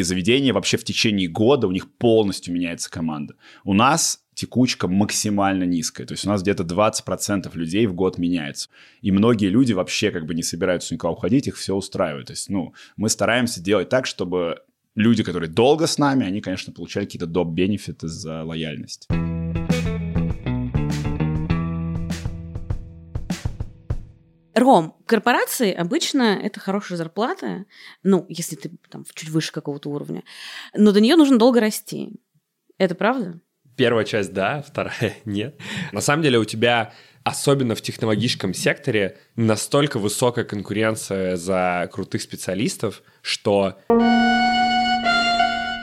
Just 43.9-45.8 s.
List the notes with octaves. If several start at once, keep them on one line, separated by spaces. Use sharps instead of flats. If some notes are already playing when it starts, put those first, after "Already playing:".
Already playing: A#3
F#5
F5
F#5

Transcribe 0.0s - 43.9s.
заведения вообще в течение года у них полностью меняется команда. У нас текучка максимально низкая. То есть у нас где-то 20% людей в год меняется. И многие люди вообще как бы не собираются никуда уходить, их все устраивает. То есть, ну, мы стараемся делать так, чтобы люди, которые долго с нами, они, конечно, получали какие-то доп-бенефиты за лояльность. Ром, корпорации обычно это хорошая зарплата, ну, если ты там чуть выше какого-то уровня, но до нее нужно долго расти. Это правда? Первая часть да, вторая нет. На самом деле у тебя, особенно в технологическом секторе, настолько высокая конкуренция за крутых специалистов, что